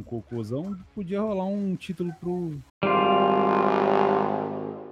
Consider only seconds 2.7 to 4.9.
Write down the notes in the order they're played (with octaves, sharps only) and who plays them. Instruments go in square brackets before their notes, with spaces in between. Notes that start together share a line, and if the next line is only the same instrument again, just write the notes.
[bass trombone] G#1 [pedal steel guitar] G3 F4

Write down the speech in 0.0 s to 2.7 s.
cocôzão, podia rolar um título pro